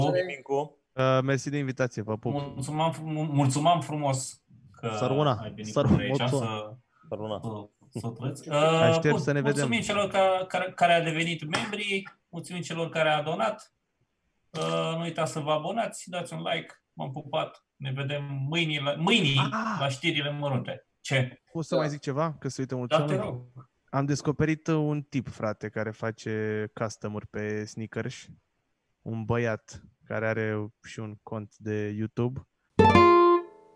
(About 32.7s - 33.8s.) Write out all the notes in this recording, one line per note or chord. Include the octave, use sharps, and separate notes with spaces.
A4
A5
D5
F4